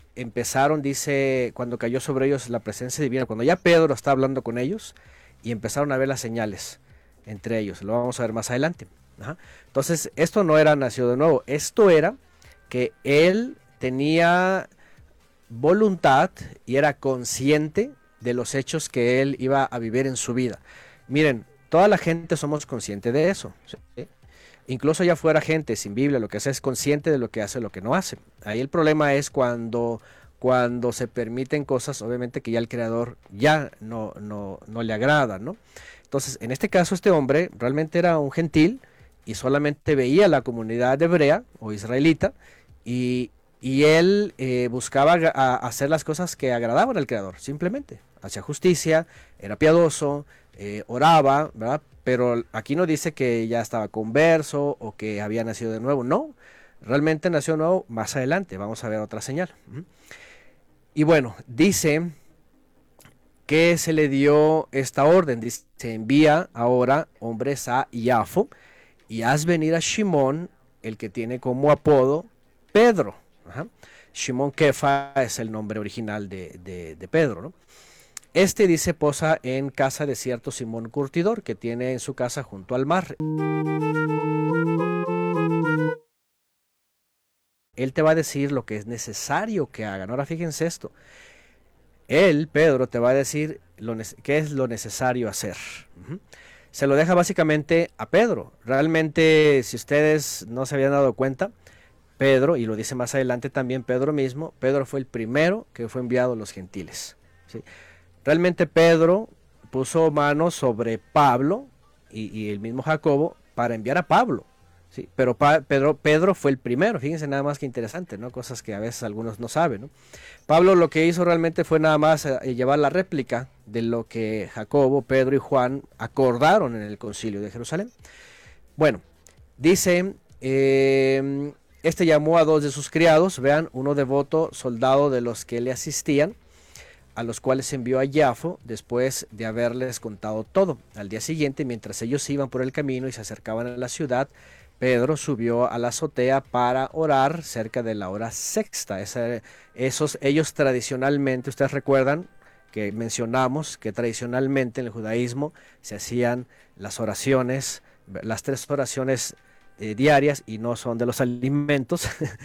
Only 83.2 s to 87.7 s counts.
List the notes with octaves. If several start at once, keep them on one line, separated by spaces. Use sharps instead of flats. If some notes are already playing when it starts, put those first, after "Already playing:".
Already playing: D#3 D#4
G4
G4
A4
A#4
A4
D#3 D#4
E3 E4 A#4
A4
F3 F4 G#4
F3 F4 A4
E3 E4 G#4
A4
D#3 D#4 A#4
B4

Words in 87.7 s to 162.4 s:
Él te va a decir lo que es necesario que hagan. Ahora fíjense esto. Él, Pedro, te va a decir lo qué es lo necesario hacer. Se lo deja básicamente a Pedro. Realmente, si ustedes no se habían dado cuenta, Pedro, y lo dice más adelante también Pedro mismo, Pedro fue el primero que fue enviado a los gentiles. Realmente Pedro puso mano sobre Pablo y, el mismo Jacobo para enviar a Pablo. Sí, pero Pedro, Pedro fue el primero, fíjense nada más que interesante, ¿no? Cosas que a veces algunos no saben. Pablo lo que hizo realmente fue nada más eh, llevar la réplica de lo que Jacobo, Pedro y Juan acordaron en el concilio de Jerusalén. Bueno, dice, eh, este llamó a dos de sus criados, vean, uno devoto, soldado de los que le asistían, a los cuales envió a Yafo después de haberles contado todo. Al día siguiente, mientras ellos iban por el camino y se acercaban a la ciudad, Pedro subió a la azotea para orar cerca de la hora sexta. esos, ellos tradicionalmente, ustedes recuerdan que mencionamos que tradicionalmente en el judaísmo se hacían las oraciones, las tres oraciones eh, diarias y no son de los alimentos.